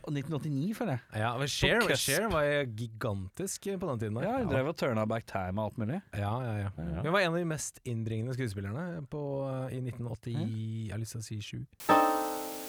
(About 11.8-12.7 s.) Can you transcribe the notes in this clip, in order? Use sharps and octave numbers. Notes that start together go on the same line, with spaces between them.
C4 D4 D#4 A4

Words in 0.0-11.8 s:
Og 1989, føler jeg. Ja, men Share, Share var gigantisk på den tiden. der. Ja, hun drev og turna back time og alt mulig. Ja, ja, ja. Hun var en av de mest innbringende skuespillerne på, i 1980 Jeg har lyst til å si sju,